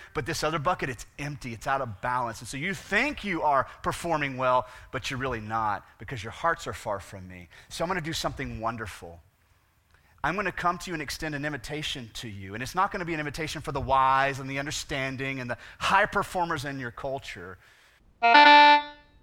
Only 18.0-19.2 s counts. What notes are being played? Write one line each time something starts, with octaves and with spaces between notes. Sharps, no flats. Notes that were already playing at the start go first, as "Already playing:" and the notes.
A#3
D4
D4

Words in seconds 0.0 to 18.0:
but this other bucket, it's empty, it's out of balance. And so you think you are performing well, but you're really not, because your hearts are far from me. So I'm going to do something wonderful. I'm going to come to you and extend an invitation to you. And it's not going to be an invitation for the wise and the understanding and the high performers in your culture.